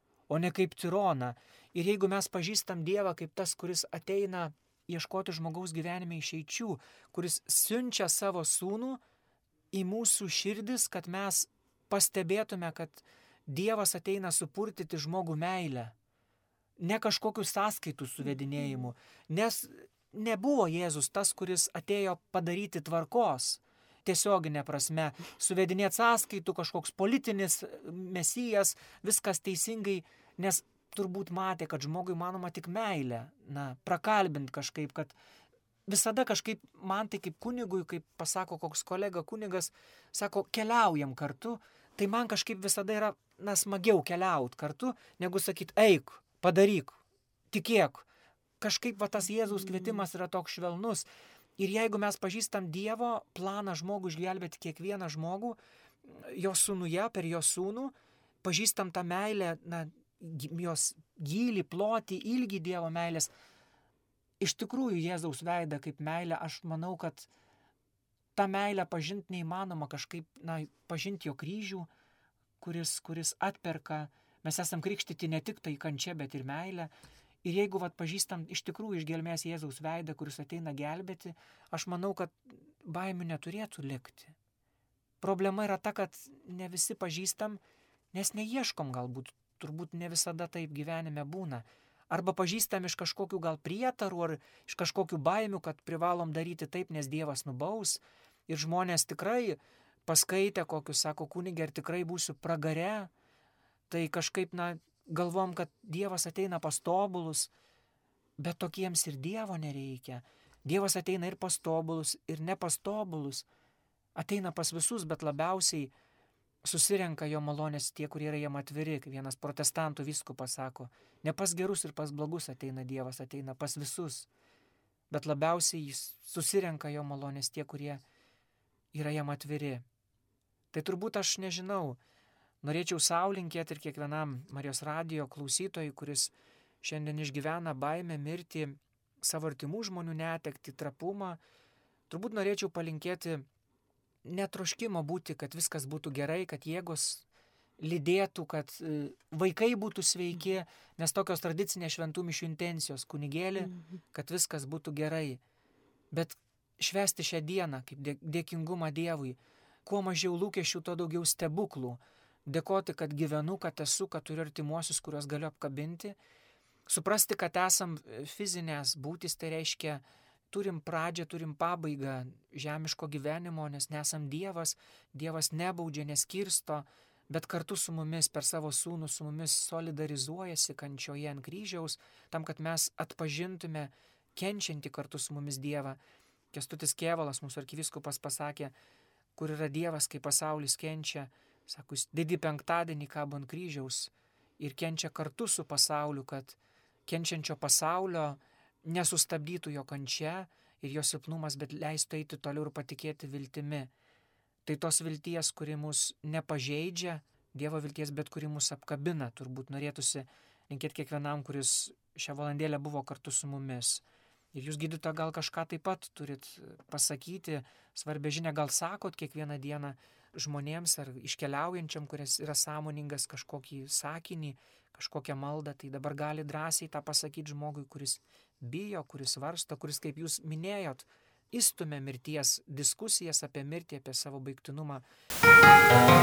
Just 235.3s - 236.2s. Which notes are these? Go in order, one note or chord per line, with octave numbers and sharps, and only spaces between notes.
A#4
G#4
B2
F3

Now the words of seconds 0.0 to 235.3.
o ne kaip tironą. Ir jeigu mes pažįstam Dievą kaip tas, kuris ateina ieškoti žmogaus gyvenime išeičių, kuris siunčia savo sūnų į mūsų širdis, kad mes pastebėtume, kad Dievas ateina supurtyti žmogų meilę, ne kažkokiu sąskaitų suvedinėjimu, nes nebuvo Jėzus tas, kuris atėjo padaryti tvarkos, tiesioginė prasme, suvedinėti sąskaitų, kažkoks politinis mesijas, viskas teisingai, nes turbūt matė, kad žmogui manoma tik meilė, na, prakalbint kažkaip, kad visada kažkaip man tai kaip kunigui, kaip pasako koks kolega kunigas, sako, keliaujam kartu, tai man kažkaip visada yra, na, smagiau keliauti kartu, negu sakyti, eik, padaryk, tikėk. Kažkaip va tas Jėzaus kvietimas yra toks švelnus. Ir jeigu mes pažįstam Dievo planą žmogų išgelbėti kiekvieną žmogų, jo sūnuje, per jo sūnų, pažįstam tą meilę, na, jos gilį, plotį, ilgį Dievo meilės. Iš tikrųjų, Jėzaus veidą kaip meilę, aš manau, kad tą meilę pažinti neįmanoma kažkaip, na, pažinti jo kryžių, kuris, kuris atperka, mes esam krikštyti ne tik tai kančia, bet ir meilę. Ir jeigu vat pažįstam iš tikrųjų išgelmės Jėzaus veidą, kuris ateina gelbėti, aš manau, kad baimių neturėtų likti. Problema yra ta, kad ne visi pažįstam, nes neieškom galbūt turbūt ne visada taip gyvenime būna. Arba pažįstam iš kažkokių gal prietarų ar iš kažkokių baimių, kad privalom daryti taip, nes Dievas nubaus. Ir žmonės tikrai paskaitę, kokius sako kunigė, ir tikrai būsiu pragare, tai kažkaip, na, galvom, kad Dievas ateina pas tobulus, bet tokiems ir Dievo nereikia. Dievas ateina ir pas tobulus, ir ne pas tobulus. Ateina pas visus, bet labiausiai susirenka jo malonės tie, kurie yra jam atviri, kaip vienas protestantų viskupas sako, ne pas gerus ir pas blogus ateina Dievas, ateina pas visus, bet labiausiai jis susirenka jo malonės tie, kurie yra jam atviri. Tai turbūt aš nežinau, norėčiau saulinkėti ir kiekvienam Marijos radijo klausytojui, kuris šiandien išgyvena baimę mirti, savo artimų žmonių netekti, trapumą, turbūt norėčiau palinkėti netroškimo būti, kad viskas būtų gerai, kad jėgos lydėtų, kad e, vaikai būtų sveiki, nes tokios tradicinės šventų mišių intencijos kunigėlį, mhm. kad viskas būtų gerai. Bet švesti šią dieną kaip dėkingumą Dievui, kuo mažiau lūkesčių, tuo daugiau stebuklų. Dėkoti, kad gyvenu, kad esu, kad turiu artimuosius, kuriuos galiu apkabinti. Suprasti, kad esam fizinės būtis, tai reiškia turim pradžią, turim pabaigą žemiško gyvenimo, nes nesam Dievas, Dievas nebaudžia, neskirsto, bet kartu su mumis per savo sūnų su mumis solidarizuojasi kančioje ant kryžiaus, tam, kad mes atpažintume kenčiantį kartu su mumis Dievą. Kestutis Kievalas, mūsų arkiviskupas, pasakė, kur yra Dievas, kai pasaulis kenčia, sako, jis didį penktadienį kabo ant kryžiaus ir kenčia kartu su pasauliu, kad kenčiančio pasaulio nesustabdytų jo kančia ir jo silpnumas, bet leistų eiti toliau ir patikėti viltimi. Tai tos vilties, kuri mus nepažeidžia, Dievo vilties, bet kuri mus apkabina, turbūt norėtųsi linkėti kiekvienam, kuris šią valandėlę buvo kartu su mumis. Ir jūs gydyto gal kažką taip pat turit pasakyti, svarbia žinia, gal sakot kiekvieną dieną žmonėms ar iškeliaujančiam, kuris yra sąmoningas kažkokį sakinį, kažkokią maldą, tai dabar gali drąsiai tą pasakyti žmogui, kuris bijo, kuris varsto, kuris, kaip jūs minėjot, įstumia mirties diskusijas apie mirtį, apie savo baigtinumą